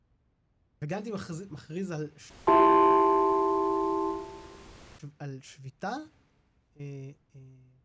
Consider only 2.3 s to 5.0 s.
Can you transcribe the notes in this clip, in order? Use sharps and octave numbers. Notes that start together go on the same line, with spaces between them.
E4 F4 G4 E5 A5 C6